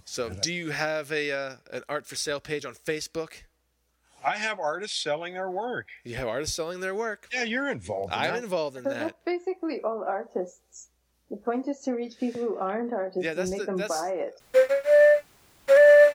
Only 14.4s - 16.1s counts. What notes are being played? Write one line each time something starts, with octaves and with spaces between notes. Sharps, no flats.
C5
C#5
D5
C#5
D5